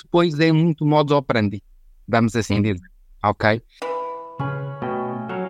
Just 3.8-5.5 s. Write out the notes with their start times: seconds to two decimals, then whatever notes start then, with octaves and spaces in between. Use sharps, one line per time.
3.82 E3
4.39 C#3 C#4 G#4 B4
4.82 B2 A3 G5
5.29 F#3 A4 C#5 F5 A#5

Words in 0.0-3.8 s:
depois, é muito modo operandi, vamos assim dizer, ok?